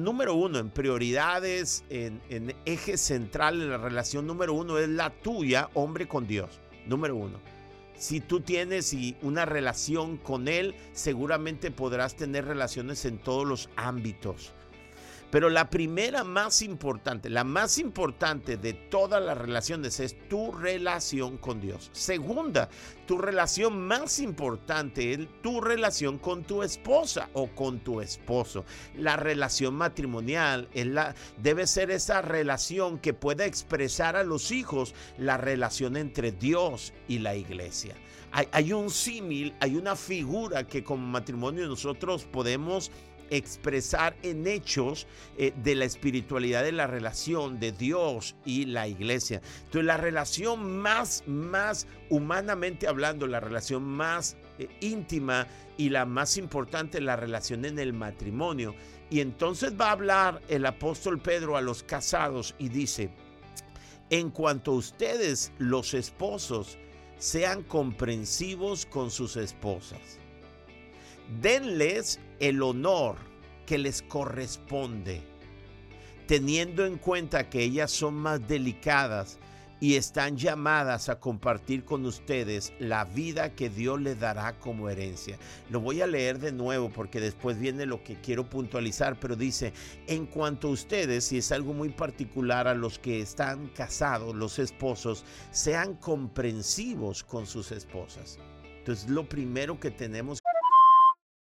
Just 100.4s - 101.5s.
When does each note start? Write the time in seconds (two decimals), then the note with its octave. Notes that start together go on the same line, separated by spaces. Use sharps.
100.46 F5
100.54 E5
100.62 B5
100.71 C6